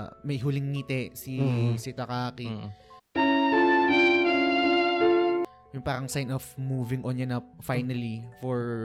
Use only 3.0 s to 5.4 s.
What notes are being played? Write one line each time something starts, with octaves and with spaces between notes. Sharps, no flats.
C#4 E4 A#5
F4 A4 A5
D4 F4 G5
C#4 E4 F5
D4 F4
F4 A4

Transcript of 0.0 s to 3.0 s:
may huling ngiti si Mhm. si Takaki Mm.